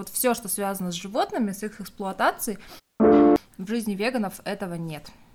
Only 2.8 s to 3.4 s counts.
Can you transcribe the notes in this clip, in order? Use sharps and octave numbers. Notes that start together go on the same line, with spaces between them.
A3 D4 F4 A4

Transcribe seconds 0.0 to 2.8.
Вот все, что связано с животными, с их эксплуатацией,